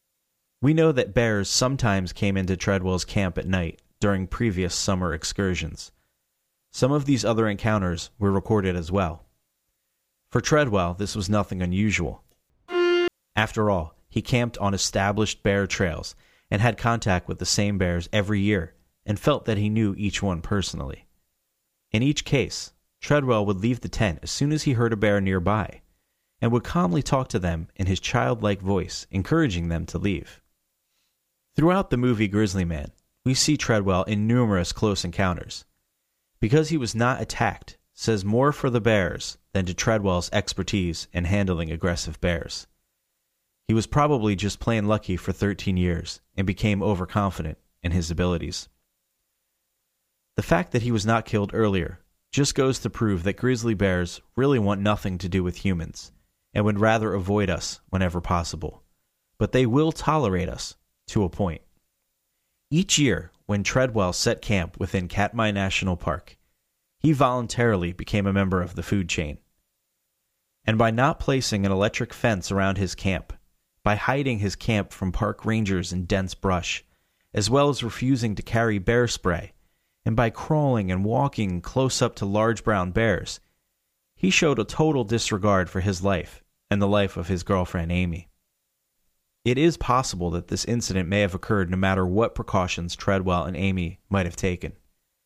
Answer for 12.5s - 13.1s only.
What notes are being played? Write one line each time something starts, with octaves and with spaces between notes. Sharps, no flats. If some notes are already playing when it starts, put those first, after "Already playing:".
F4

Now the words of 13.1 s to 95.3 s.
After all, he camped on established bear trails and had contact with the same bears every year and felt that he knew each one personally. In each case, Treadwell would leave the tent as soon as he heard a bear nearby and would calmly talk to them in his childlike voice, encouraging them to leave. Throughout the movie Grizzly Man, we see Treadwell in numerous close encounters. Because he was not attacked says more for the bears than to Treadwell's expertise in handling aggressive bears. He was probably just plain lucky for 13 years and became overconfident in his abilities. The fact that he was not killed earlier just goes to prove that grizzly bears really want nothing to do with humans and would rather avoid us whenever possible. But they will tolerate us to a point. Each year, when Treadwell set camp within Katmai National Park, he voluntarily became a member of the food chain. And by not placing an electric fence around his camp, by hiding his camp from park rangers in dense brush, as well as refusing to carry bear spray, and by crawling and walking close up to large brown bears, he showed a total disregard for his life and the life of his girlfriend Amy. It is possible that this incident may have occurred no matter what precautions Treadwell and Amy might have taken.